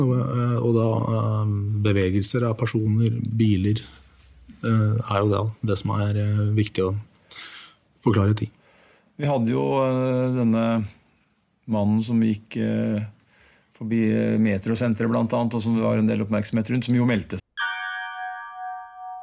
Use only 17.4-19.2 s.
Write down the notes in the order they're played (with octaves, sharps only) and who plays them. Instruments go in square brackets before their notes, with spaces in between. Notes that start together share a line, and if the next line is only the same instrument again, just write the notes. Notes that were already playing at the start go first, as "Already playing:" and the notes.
[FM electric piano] F#5 A#5 D6 G6 G#6